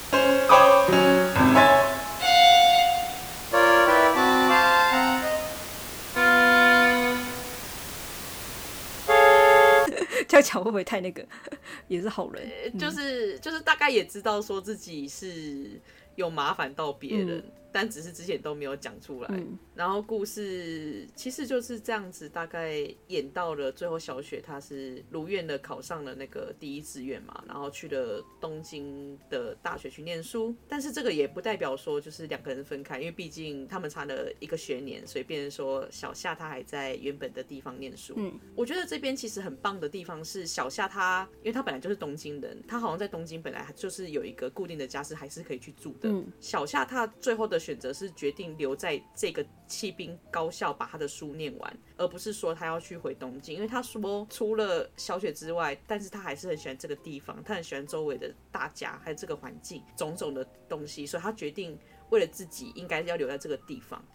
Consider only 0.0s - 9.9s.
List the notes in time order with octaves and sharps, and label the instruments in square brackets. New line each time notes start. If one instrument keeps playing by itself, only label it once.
[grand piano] C#4 C5
C5 C#5 G5 B5 D6 D#6
F#3 C#4
G#1 C3
C#5 E5 G#5 C6 A6
[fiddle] F5 F#5
[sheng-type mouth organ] F4 A#4 C#5 D5
E4 B4 D5 E5 G5
C4 F#4 A5 B5 D6
C5 F5 A5
C4 F#5 A#5
D#5
[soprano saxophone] B3 [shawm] F4
[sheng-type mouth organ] G#4 A4 C#5 F5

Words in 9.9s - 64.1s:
这样讲会不会太那个？也是好人，嗯、就是就是大概也知道说自己是。有麻烦到别人。嗯但只是之前都没有讲出来，嗯、然后故事其实就是这样子，大概演到了最后，小雪她是如愿的考上了那个第一志愿嘛，然后去了东京的大学去念书。但是这个也不代表说就是两个人分开，因为毕竟他们差了一个学年，所以变成说小夏她还在原本的地方念书。嗯，我觉得这边其实很棒的地方是小夏她，因为她本来就是东京人，她好像在东京本来就是有一个固定的家，是还是可以去住的。嗯，小夏她最后的。选择是决定留在这个弃兵高校把他的书念完，而不是说他要去回东京。因为他说除了小雪之外，但是他还是很喜欢这个地方，他很喜欢周围的大家，还有这个环境种种的东西，所以他决定为了自己应该要留在这个地方。